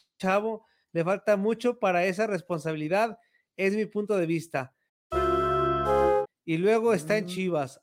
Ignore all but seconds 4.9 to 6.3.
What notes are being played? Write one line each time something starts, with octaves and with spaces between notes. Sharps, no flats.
C#2 F4 F#4 E5 G6
G#4 C5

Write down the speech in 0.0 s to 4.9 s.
chavo, le falta mucho para esa responsabilidad, es mi punto de vista.